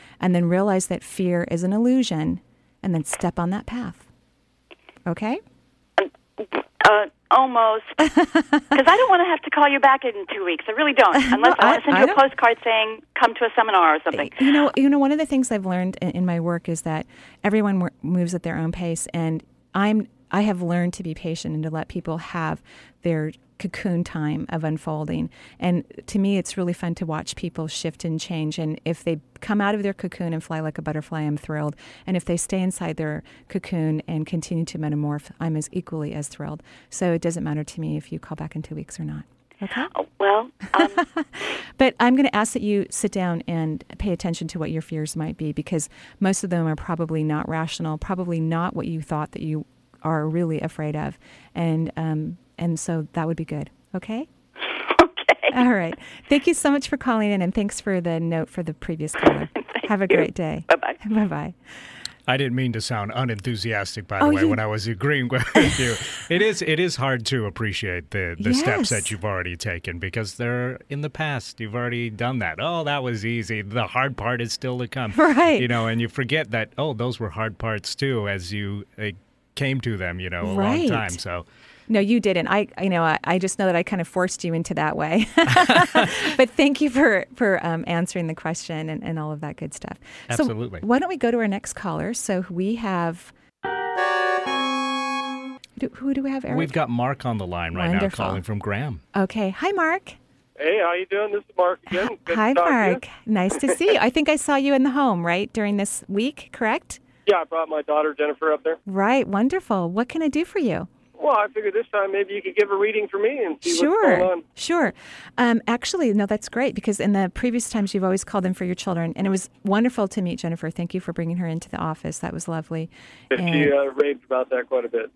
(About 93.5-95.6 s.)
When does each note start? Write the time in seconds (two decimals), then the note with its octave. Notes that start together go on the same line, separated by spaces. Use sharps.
93.65 G4 A#4 F#5
93.97 F#4 C#5 D5
94.46 C4 G#5 C#6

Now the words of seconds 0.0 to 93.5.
and then realize that fear is an illusion and then step on that path okay Uh, almost. Because I don't want to have to call you back in two weeks. I really don't. Unless I, I- want to send I you a don't- postcard saying, come to a seminar or something. you know you know one of the things i've learned in, in my work is that everyone moves at their own pace and i'm i have learned to be patient and to let people have their cocoon time of unfolding. And to me it's really fun to watch people shift and change. And if they come out of their cocoon and fly like a butterfly i'm thrilled. And if they stay inside their cocoon and continue to metamorph i'm as equally as thrilled. So it doesn't matter to me if you call back in two weeks or not. Okay? Oh, Well, um, but I'm going to ask that you sit down and pay attention to what your fears might be because most of them are probably not rational, probably not what you thought that you are really afraid of. And, um, and so that would be good. Okay? okay. All right. Thank you so much for calling in and thanks for the note for the previous caller. Have a you. great day. Bye bye. Bye bye. I didn't mean to sound unenthusiastic, by the Oh, way, you- when I was agreeing with you. It is it is hard to appreciate the, the steps that you've already taken because they're in the past. You've already done that. Oh, that was easy. The hard part is still to come. Right. You know, and you forget that, oh, those were hard parts too as you uh, came to them, you know, a long time. So No, you didn't. I, you know, I, I just know that I kind of forced you into that way. but thank you for for um, answering the question and, and all of that good stuff. Absolutely. So why don't we go to our next caller? So we have,